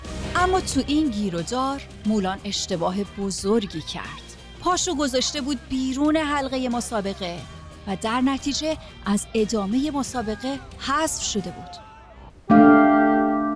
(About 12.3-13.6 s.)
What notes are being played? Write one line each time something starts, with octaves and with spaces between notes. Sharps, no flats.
A3 D4 G4 F5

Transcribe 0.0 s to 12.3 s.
اما تو این گیر و دار مولان اشتباه بزرگی کرد. پاشو گذاشته بود بیرون حلقه مسابقه و در نتیجه از ادامه مسابقه حذف شده بود.